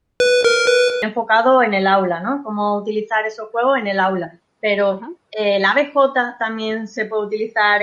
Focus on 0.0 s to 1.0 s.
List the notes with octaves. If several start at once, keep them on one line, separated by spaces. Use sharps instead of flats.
B4
A#4
B4